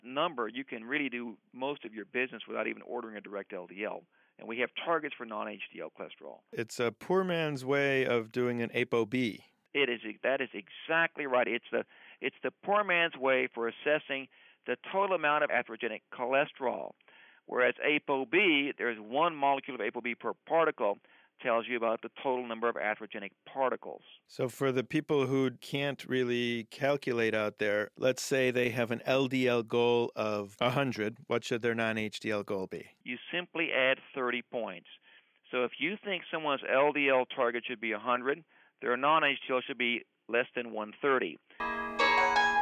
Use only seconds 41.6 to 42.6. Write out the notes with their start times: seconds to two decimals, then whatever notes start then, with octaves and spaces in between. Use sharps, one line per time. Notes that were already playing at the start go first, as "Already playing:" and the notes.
Already playing: A#3 E4 G#4 D#5
41.99 A#3 E4 G#4 C#5
42.17 F#5
42.36 G#5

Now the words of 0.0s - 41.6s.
number, you can really do most of your business without even ordering a direct LDL. And we have targets for non-HDL cholesterol. It's a poor man's way of doing an ApoB. It is that is exactly right. It's the it's the poor man's way for assessing the total amount of atherogenic cholesterol. Whereas ApoB, there's one molecule of ApoB per particle. Tells you about the total number of atherogenic particles. So, for the people who can't really calculate out there, let's say they have an LDL goal of 100. What should their non HDL goal be? You simply add 30 points. So, if you think someone's LDL target should be 100, their non HDL should be less than 130.